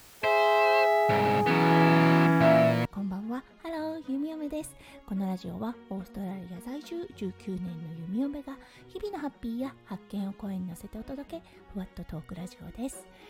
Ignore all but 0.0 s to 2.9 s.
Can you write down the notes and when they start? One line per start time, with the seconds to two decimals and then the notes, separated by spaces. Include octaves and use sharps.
0.24 G#4 C5 E5
1.09 C2 G#2
1.46 E3 F#3 B3 C#4
2.40 A#2 E5